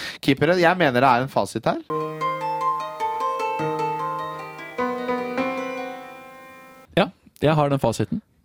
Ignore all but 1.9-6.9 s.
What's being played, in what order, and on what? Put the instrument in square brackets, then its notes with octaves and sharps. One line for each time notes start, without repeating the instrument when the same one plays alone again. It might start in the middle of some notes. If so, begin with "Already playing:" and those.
Already playing: [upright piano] D#3 [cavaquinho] C6
[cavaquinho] D#5
C5
A5
C6
D#5
A4
C5
A4
[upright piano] D#3 [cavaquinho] D#5
[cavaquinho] A4
C5
D#5
G4
E4
[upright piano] B3 [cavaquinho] C5
[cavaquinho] D#5
[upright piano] B3
[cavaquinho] G4
[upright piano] C4 [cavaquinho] F#4
[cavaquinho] B4
F#4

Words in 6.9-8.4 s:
Ja, jeg har den fasiten.